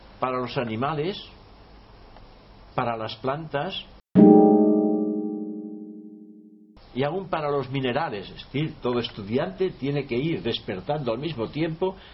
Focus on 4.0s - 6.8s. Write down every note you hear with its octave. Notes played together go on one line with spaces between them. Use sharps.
F#3 G#3 A3 D4 D#4 G4